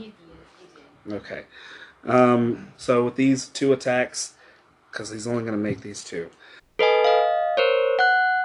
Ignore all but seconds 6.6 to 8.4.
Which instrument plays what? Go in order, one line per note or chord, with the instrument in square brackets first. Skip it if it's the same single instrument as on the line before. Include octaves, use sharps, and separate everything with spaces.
[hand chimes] A4 B4 D#5 G#5
D#5 F5
A#4 C5 C#5
F#5 F#6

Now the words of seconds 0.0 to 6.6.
You did. Okay. Um, so with these two attacks, because he's only going to make these two.